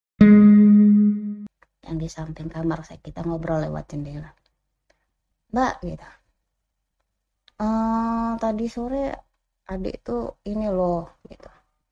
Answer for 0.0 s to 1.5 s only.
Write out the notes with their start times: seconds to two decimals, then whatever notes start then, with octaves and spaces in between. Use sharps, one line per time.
0.21 G#3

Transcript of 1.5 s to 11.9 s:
yang di samping kamar saya kita ngobrol lewat jendela. Mbak gitu. Uh, tadi sore adik tuh ini loh gitu.